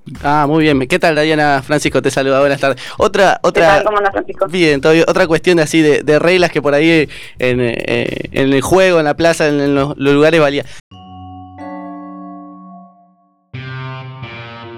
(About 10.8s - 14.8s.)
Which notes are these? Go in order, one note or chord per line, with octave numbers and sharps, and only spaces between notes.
F#2 C#4 F#5
F#3 D4 C#5 F5 C#6
C3
A#2